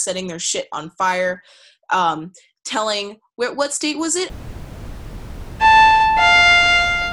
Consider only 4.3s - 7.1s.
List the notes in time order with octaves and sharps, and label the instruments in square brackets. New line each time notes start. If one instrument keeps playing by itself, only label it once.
[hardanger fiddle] A5
F5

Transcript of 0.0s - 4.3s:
setting their shit on fire, um, telling what state was it?